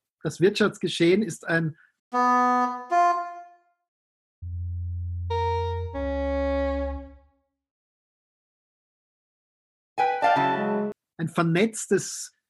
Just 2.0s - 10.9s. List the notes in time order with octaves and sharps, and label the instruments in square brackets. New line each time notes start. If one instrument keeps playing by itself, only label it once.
[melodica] B3
F4
[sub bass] F2
[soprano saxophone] A#4
[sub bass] C#2 [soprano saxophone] C#4
[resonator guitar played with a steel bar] B4 G5 G#5
[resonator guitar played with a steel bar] D5 F5 G5 [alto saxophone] A5
[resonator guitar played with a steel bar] C#3 F#3 E4
[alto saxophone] G#3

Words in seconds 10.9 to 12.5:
ein vernetztes